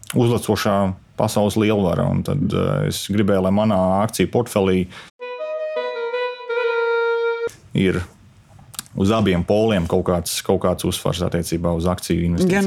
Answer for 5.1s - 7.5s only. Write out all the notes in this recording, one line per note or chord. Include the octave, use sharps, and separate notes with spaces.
B4
D#5
D#5
B4
A#4
B4
A#4
B4
A#4